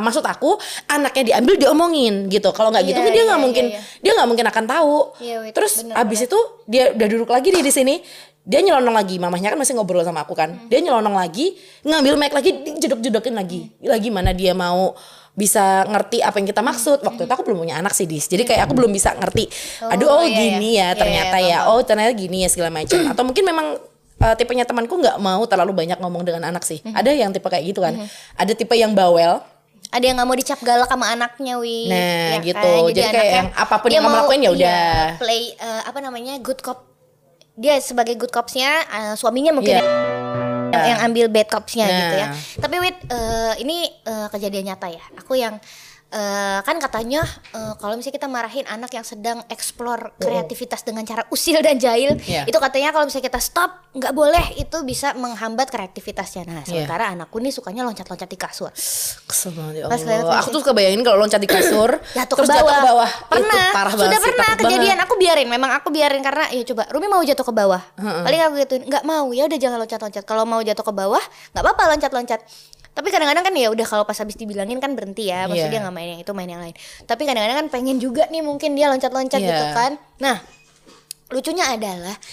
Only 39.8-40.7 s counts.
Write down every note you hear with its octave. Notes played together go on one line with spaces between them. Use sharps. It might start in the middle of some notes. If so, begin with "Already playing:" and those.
Already playing: B2 D5 E5
B3
B2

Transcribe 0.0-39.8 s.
Maksud aku, anaknya diambil diomongin gitu. Kalau nggak gitu Iya, kan dia iya, nggak iya, mungkin, iya. dia nggak mungkin akan tahu. Iya, wait, Terus bener, abis itu dia udah duduk lagi nih di sini. Dia nyelonong lagi, mamahnya kan masih ngobrol sama aku kan. Dia nyelonong lagi, ngambil mic lagi, jedok-jedokin lagi. Lagi mana dia mau bisa ngerti apa yang kita maksud. Waktu itu aku belum punya anak sih, Dis. Jadi kayak aku belum bisa ngerti. Aduh, oh iya, iya. gini ya Iya, ternyata iya, ya. Oh, ternyata gini ya segala macam. Atau mungkin memang uh, tipenya temanku nggak mau terlalu banyak ngomong dengan anak sih. Ada yang tipe kayak gitu kan. Ada tipe yang bawel. ada yang nggak mau dicap galak sama anaknya wi Nah, Ya gitu. kan? Jadi kayak anaknya, yang apa pun yang kamu mau, lakuin ya udah. play eh, apa namanya good cop dia sebagai good copsnya eh, suaminya mungkin Iya.